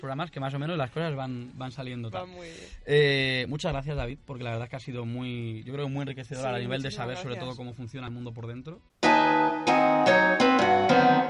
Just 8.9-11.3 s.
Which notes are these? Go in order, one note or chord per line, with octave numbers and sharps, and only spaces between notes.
D#2 D#4 B4 E5 G#5 A5
D#3 C4 D#4 F#5 G#5
F#3 D#4 C#5 A#5
C4 B4
G2 F#4
D3 D#3 F#3 B3 C4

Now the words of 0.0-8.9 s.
programas, que más o menos las cosas van, van saliendo Va tal. muy bien. Eh, muchas gracias David, porque la verdad es que ha sido muy, yo creo que muy enriquecedor Sí, a nivel de saber sobre todo cómo funciona el mundo por dentro.